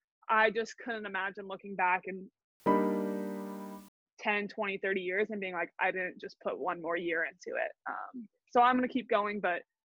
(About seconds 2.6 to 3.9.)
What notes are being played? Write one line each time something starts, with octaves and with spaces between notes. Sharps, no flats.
G3 A#3 D4 D#4 B5 B6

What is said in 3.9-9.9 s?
10, 20, 30 years and being like, I didn't just put one more year into it. Um, so I'm going to keep going, but